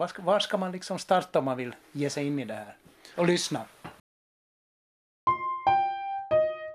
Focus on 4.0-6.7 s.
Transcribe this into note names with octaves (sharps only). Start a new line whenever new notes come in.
C6
G5
D#5